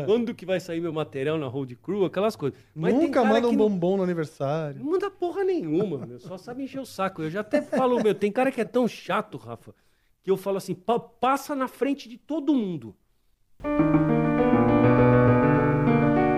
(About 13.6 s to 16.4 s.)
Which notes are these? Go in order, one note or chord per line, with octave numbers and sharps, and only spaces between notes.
D4
D#3
D#3
A#3
D4
B3
A#2
D4
B2
B2
B2
B2
D3
D3
D3
A#3
D4
F#4